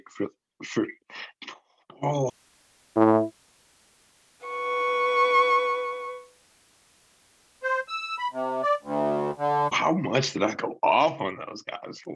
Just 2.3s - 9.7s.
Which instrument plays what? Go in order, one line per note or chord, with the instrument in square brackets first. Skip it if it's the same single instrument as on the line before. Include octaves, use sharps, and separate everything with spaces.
[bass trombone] A2 [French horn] E4
[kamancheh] B4 C#6
[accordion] C5
E6
B5
C3
D5
D2
D3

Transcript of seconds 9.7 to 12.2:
how much did I go off on those guys? For?